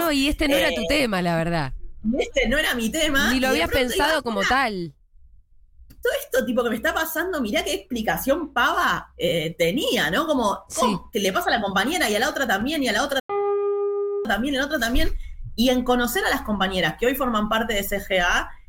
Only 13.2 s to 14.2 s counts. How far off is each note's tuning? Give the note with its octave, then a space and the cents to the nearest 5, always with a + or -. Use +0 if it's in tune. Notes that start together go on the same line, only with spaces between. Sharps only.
G#4 -45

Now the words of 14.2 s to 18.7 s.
también, y a la otra también. Y en conocer a las compañeras que hoy forman parte de CGA,